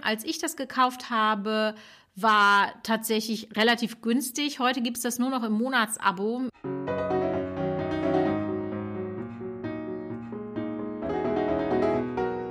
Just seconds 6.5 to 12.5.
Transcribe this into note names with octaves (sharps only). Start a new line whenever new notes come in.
C#3 F#3
F#2 B4 D#5
B4 D#5
C#3 F#3 D#4 F#4
C#4 E4
F#2 C#4
D#3 F#3 C#4
F#2 D#4
D#4
D#3 F#3 C#4 E4
D#4 F#4
G#2 D#4
F#3
G#2
F#3
A#2
F#3
A#2 D#4
F#3
A#2
G#3
A#2 D#4
G#3
E2 C#4 E4
G#4
D#4 F#4
B2 G#3 E4 G#4
D#4 F#4
E2 C#4 E4
D#4
B2 G#3 D#4 F#4
E4 G#4
B2
F#3 F#4 A#4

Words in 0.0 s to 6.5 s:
als ich das gekauft habe, war tatsächlich relativ günstig. Heute gibt's das nur noch im Monatsabo.